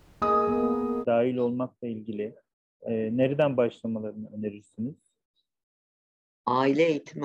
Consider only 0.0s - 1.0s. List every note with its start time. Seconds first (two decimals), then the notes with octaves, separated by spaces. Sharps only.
0.22 A#3 G#4 D#5 D#6
0.48 A#3 B3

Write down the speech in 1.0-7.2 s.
dahil olmakla ilgili e, nereden başlamalarını önerirsiniz? Aile eğitimi